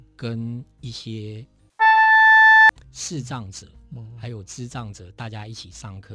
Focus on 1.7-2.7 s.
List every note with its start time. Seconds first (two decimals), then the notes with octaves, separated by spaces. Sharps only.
1.81 A5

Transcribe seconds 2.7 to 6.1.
视障者、嗯、还有智障者大家一起上课。